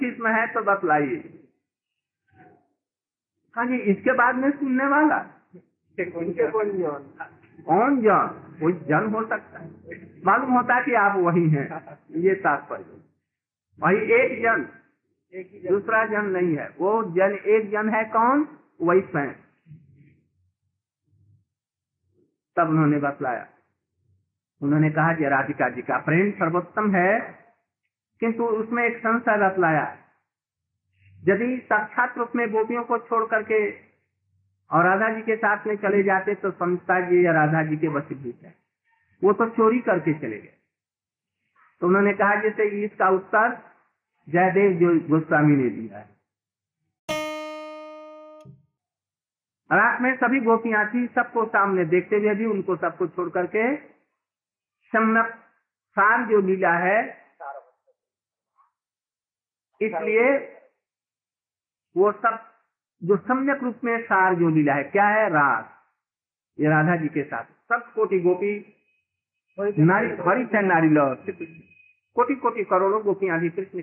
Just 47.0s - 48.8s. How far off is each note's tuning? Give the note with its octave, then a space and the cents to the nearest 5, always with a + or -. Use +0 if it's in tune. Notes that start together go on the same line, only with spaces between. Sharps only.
D#4 -20